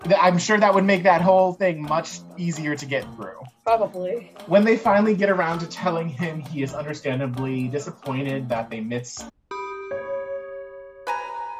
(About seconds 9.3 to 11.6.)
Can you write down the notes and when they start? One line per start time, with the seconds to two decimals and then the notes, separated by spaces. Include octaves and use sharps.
9.51 G4 B5 D#6
9.91 C#5
11.07 B4 G#5 A#5